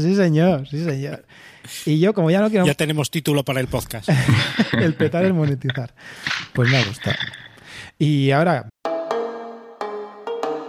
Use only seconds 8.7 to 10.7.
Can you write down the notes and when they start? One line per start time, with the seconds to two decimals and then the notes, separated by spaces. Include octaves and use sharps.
8.85 E3
9.11 A#3
9.81 G#3
10.27 A#4
10.43 D#3